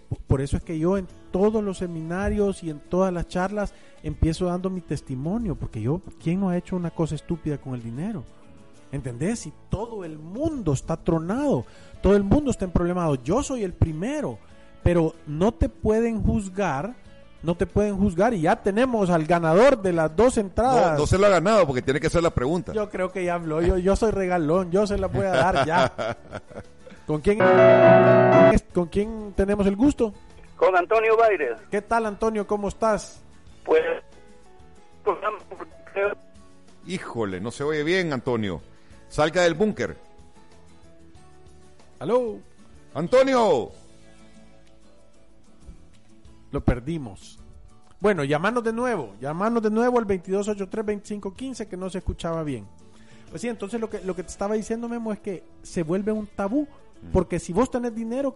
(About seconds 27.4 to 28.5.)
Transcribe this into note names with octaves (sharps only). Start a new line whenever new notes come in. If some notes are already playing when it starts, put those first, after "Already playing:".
Already playing: B2 F#3 C#5
E5
D#5
B2 F#3 E5
D#5
C#3 E3 E5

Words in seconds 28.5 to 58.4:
es, ¿Con quién tenemos el gusto? Con Antonio Baires. ¿Qué tal Antonio? ¿Cómo estás? Pues... Híjole, no se oye bien Antonio. Salga del búnker. ¿Aló? Antonio lo perdimos. Bueno, llamanos de nuevo, llamanos de nuevo al 2283-2515 que no se escuchaba bien. Pues sí, entonces lo que, lo que te estaba diciendo Memo es que se vuelve un tabú, mm. porque si vos tenés dinero